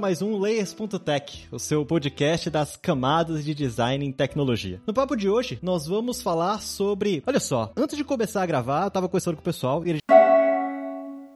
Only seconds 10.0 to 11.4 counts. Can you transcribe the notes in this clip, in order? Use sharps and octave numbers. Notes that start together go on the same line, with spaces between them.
C#4 E5 F#5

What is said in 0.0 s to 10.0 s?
mais um Layers.tech, o seu podcast das camadas de design em tecnologia. No papo de hoje, nós vamos falar sobre. Olha só, antes de começar a gravar, eu tava conversando com o pessoal e eles